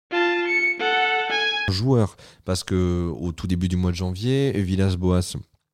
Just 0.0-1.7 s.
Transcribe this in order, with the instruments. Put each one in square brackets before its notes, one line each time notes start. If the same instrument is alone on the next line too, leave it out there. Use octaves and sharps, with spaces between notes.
[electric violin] F4 A5
C#7
A4 F#5
G#5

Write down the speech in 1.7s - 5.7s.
joueurs parce que au tout début du mois de janvier, Villas-Boas